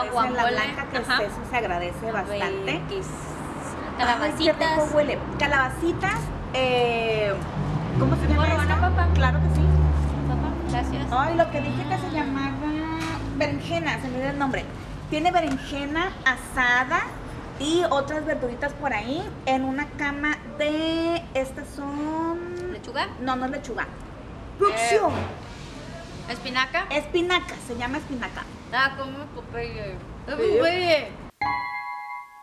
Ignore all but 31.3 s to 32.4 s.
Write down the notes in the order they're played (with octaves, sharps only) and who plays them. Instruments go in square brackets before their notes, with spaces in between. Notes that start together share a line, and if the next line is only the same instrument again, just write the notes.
[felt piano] G#5 C#6 [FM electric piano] B5 C7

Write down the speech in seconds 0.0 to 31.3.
dicen la blanca, que ajá. eso se agradece bastante. ¿qué es? Ay, qué Calabacitas. huele. Calabacitas, eh, ¿cómo se llama ¿Puedo, esto? no, papá? Claro que sí. Papá, gracias. Ay, lo que dije que se llamaba berenjena, se me dio el nombre. Tiene berenjena asada y otras verduritas por ahí en una cama de estas son Lechuga, no, no es lechuga. Producción. Espinaca. Espinaca, se llama espinaca. Ah, como Popeye. Popeye.